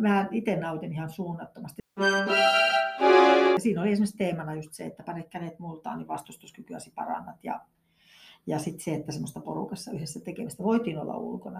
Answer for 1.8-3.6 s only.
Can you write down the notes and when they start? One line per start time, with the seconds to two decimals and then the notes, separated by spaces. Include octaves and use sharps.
1.98 G3 G6
2.29 E5 G5 F6
3.02 C#4 F4 F#4 G#4 D5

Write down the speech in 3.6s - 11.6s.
Ja siinä oli esimerkiksi teemana just se, että pane kädet multaan, niin vastustuskykyäsi parannat. Ja, ja sitten se, että semmoista porukassa yhdessä tekemistä voitiin olla ulkona.